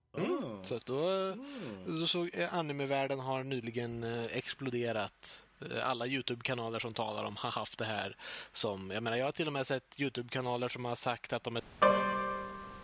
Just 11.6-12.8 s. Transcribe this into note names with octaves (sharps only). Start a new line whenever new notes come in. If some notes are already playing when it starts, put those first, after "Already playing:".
G3 C5 D5